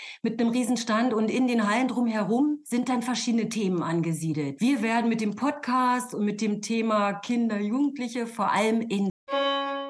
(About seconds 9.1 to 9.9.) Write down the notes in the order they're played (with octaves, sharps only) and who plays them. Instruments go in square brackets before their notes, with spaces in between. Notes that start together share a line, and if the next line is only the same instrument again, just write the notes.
[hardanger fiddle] C#4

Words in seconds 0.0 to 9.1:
mit einem Riesenstand. Und in den Hallen drumherum sind dann verschiedene Themen angesiedelt. Wir werden mit dem Podcast und mit dem Thema Kinder, Jugendliche vor allem in in